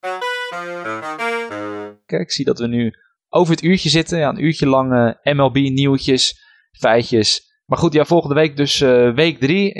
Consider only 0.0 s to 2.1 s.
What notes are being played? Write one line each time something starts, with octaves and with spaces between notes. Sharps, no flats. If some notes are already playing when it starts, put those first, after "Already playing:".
F#3
B4
F3
A2
D#3
A#3
G#2